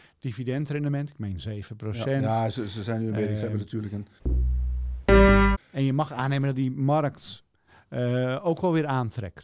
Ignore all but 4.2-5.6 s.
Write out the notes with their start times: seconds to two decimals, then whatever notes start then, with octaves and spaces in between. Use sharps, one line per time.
4.26 B1
5.08 A1 G3
5.28 G#1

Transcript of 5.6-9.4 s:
En je mag aannemen dat die markt ook wel weer aantrekt.